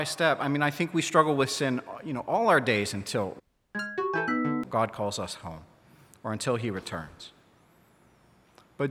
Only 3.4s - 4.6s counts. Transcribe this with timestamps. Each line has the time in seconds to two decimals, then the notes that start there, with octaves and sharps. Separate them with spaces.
3.75 G#3 F6 G#6
3.98 F#4 G4 C#6
4.14 E3 E4 A4 G#5 G6
4.28 B3 D#4 E6 F#6 B6
4.45 D3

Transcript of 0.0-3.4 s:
step, I mean, I think we struggle with sin, you know, all our days until